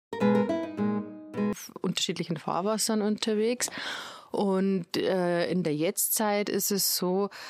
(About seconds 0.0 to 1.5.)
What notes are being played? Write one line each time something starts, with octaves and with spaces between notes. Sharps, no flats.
A#4
B2 G#3 B4
A#4
E4
D#4
A#2 G#3
B2 G#3